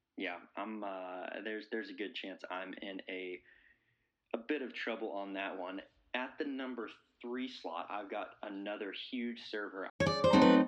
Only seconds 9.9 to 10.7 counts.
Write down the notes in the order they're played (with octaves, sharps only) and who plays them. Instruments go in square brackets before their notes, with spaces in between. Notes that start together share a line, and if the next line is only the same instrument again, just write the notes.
[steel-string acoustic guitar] C#5
C#3 D5
C5
F#3 A3 C4 D#4
B4